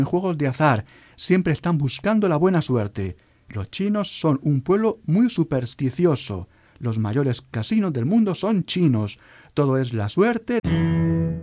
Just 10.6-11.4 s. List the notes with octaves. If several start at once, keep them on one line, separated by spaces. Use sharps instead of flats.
F#1 E2 E3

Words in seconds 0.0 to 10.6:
juegos de azar, siempre están buscando la buena suerte. Los chinos son un pueblo muy supersticioso. Los mayores casinos del mundo son chinos. Todo es la suerte,